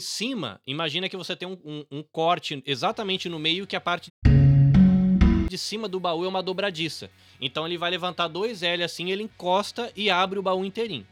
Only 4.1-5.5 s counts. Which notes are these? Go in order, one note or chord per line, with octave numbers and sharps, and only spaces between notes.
C#3
F#3
E4